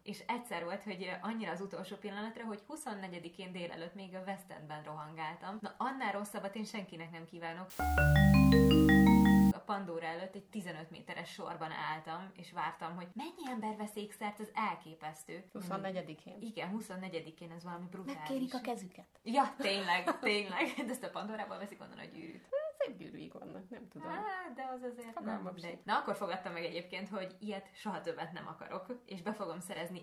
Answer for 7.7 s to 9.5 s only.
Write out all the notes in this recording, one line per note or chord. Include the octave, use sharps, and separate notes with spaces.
D2
D3
G3
C4
A#4
D#4
G3
A#3
G3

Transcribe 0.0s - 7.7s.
És egyszer volt, hogy annyira az utolsó pillanatra, hogy 24-én délelőtt még a West Endben rohangáltam. Na annál rosszabbat én senkinek nem kívánok.